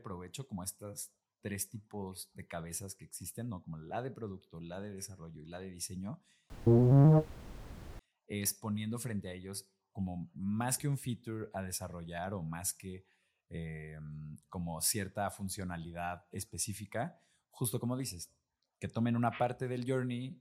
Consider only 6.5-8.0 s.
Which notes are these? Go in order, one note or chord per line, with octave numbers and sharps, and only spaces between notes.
A#2
B2
C#3
D#3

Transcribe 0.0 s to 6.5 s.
provecho como a estas tres tipos de cabezas que existen, ¿no? Como la de producto, la de desarrollo y la de diseño,